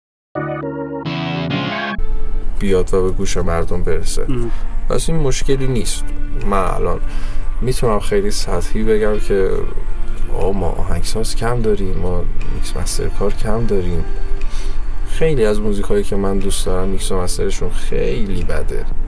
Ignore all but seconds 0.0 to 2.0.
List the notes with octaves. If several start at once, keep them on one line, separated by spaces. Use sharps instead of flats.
D2 E4 D5 D#5 F#5
C#4 A#4
E2 C#3 E4
F#4
A#1 F3 G#3 F4
E5 G5 G#5 C#6